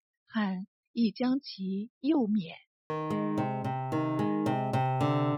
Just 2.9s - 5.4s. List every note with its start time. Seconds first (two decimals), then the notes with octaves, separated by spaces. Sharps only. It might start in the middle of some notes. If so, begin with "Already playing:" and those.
Already playing: D#3
3.10 G#3
3.38 C3
3.64 C3
3.92 D#3
4.19 G#3
4.46 C3
4.73 C3
5.01 D3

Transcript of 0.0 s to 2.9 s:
汉亦将其幼免，